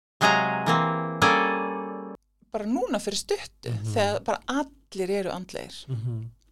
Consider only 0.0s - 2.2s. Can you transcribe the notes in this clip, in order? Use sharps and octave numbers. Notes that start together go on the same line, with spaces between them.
C3 F#3 G#3 G#4 F5 A#5
E3 A#3 C4
G3 A#3 C#4 G#4 A4 D5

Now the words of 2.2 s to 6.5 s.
bara núna fyrir stuttu Mhm. þegar bara allir eru andlegir -hmm.